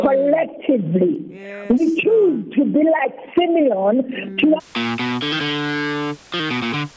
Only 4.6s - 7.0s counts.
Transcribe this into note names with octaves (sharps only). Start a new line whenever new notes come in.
A#2
B2
D3
D#3
D3
F3
D#3
B2
A#2
D3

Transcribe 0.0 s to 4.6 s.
collectively, Yes, we choose to be like Simeon to mm.